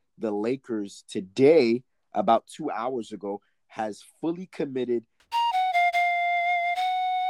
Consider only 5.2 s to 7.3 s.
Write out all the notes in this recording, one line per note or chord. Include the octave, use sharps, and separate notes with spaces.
A#5
F#5
F5
F5
F#5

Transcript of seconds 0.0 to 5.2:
the Lakers today, about two hours ago, has fully committed